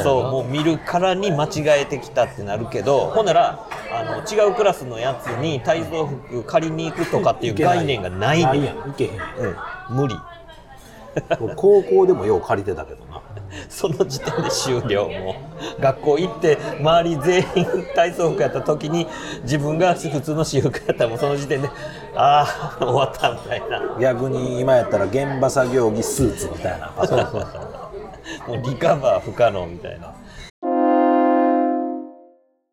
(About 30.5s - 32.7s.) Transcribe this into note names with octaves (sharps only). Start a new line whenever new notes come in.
C4 D#4 F4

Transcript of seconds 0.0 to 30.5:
そうもう見るからに間違えてきたってなるけどほんならあの違うクラスのやつに体操服借りに行くとかっていう概念がないねやんいけへんうん、無理。俺高校でもよう借りてたけどな。その時点で終了もう。学校行って周り全員体操服やった時に自分が普通の私服やったらもうその時点でああ終わったみたいな逆に今やったら現場作業着スーツみたいなそうそうそう。もうリカバー不可能みたいな